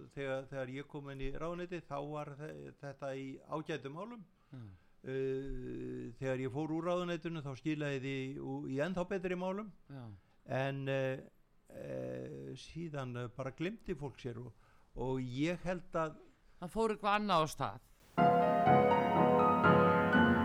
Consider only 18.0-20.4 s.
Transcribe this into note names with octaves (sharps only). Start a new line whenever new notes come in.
C#3 F3 G#3 B3 F5
D#5
C#3 F3 G#3 B3 F#5
A#5
C#3 F3 G#3 B3
D#6
C#3 F3 G#3 B3 F6
F2 F3 A#3 F#6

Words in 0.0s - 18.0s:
þegar, þegar ég kom inn í ráðniti þá var þe þetta í ágætum málum. Já, uh, þegar ég fór úr ráðnitinu þá skilaði því í ennþá betri málum. Já, en uh, uh, síðan bara glimti fólk sér og, og ég held að það fór eitthvað annað á stað.